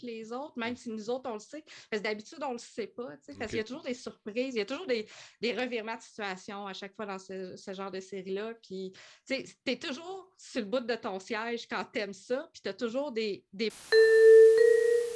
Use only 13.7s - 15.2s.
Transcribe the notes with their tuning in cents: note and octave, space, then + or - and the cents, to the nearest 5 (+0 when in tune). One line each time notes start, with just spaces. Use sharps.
A4 +20
A#4 +30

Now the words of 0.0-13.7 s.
les autres, même si nous autres, on le sait. Parce que d'habitude, on ne le sait pas. tu sais, Parce qu'il y a toujours des surprises, il y a toujours des, des revirements de situation à chaque fois dans ce, ce genre de série-là. Puis, tu es toujours sur le bout de ton siège quand tu aimes ça. Puis, tu as toujours des, des